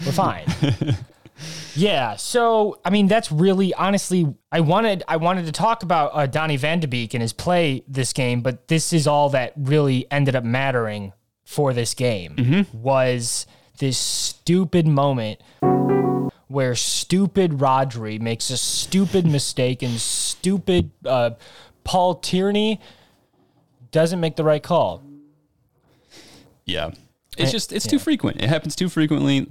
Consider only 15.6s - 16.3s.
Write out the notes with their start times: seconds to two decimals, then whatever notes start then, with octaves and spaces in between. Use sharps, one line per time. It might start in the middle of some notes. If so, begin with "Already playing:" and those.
15.62 C#3 F#3 B3 F#4
15.89 G4
16.04 F#4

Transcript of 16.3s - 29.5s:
where stupid Rodri makes a stupid mistake and stupid uh, Paul Tierney doesn't make the right call. Yeah. It's just it's too frequent. It happens too frequently.